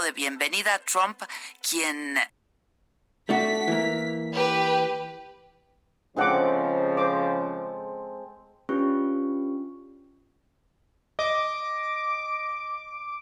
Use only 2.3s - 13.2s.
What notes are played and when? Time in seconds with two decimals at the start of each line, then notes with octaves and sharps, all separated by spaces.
3.29 A3 D4 F#4 B6
3.68 E3 A#3
4.32 G4 B4
6.16 C#3 F3 G#3 C4 D4 A4 F#5 D6
6.97 C5 D6
8.69 C#4 D4 F4 G4 B4 C#6
11.19 D#5 D6